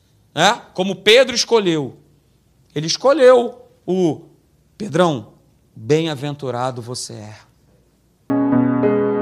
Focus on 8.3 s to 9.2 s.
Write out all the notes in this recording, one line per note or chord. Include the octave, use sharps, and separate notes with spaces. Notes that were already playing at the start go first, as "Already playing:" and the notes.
Already playing: B2 G#3 C#4
B2
G#3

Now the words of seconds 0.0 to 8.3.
né? como Pedro escolheu. Ele escolheu o Pedrão, bem-aventurado você é.